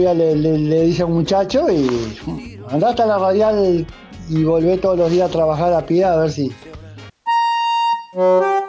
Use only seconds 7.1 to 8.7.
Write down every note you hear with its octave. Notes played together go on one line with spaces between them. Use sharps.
A#5
F#3
G4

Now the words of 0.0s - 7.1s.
le, le- dice a un muchacho y andá hasta la radial y volvé todos los días a trabajar a pie a ver si